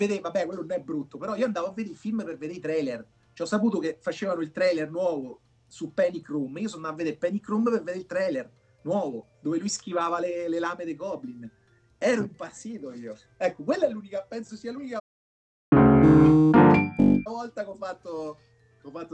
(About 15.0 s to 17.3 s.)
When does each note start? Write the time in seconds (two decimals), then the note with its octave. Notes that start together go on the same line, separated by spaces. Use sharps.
15.72 D2 C#3
16.02 D#3
16.54 G2 D3 F3 A#3
16.74 D7
16.98 G1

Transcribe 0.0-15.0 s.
vedere, vabbè, quello non è brutto, però io andavo a vedere i film per vedere i trailer. Cioè, ho saputo che facevano il trailer nuovo su Panic Room. Io sono andato a vedere Panic Room per vedere il trailer nuovo, dove lui schivava le, le lame dei Goblin. Ero impazzito io. Ecco, quella è l'unica, penso sia l'unica